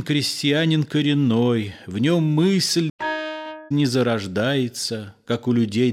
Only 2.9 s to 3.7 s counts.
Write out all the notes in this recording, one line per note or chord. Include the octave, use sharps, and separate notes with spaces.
D#4 A#5 G#6